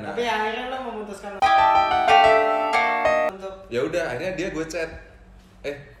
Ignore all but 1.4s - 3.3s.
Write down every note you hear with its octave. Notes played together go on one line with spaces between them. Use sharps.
E4 G4 B4 D#5 G5
A5
G5
F#5
A3 D4 G4 F5
E5
A#3 D4 F#4
D#5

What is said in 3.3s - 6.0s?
untuk ya udah akhirnya dia gue chat. Eh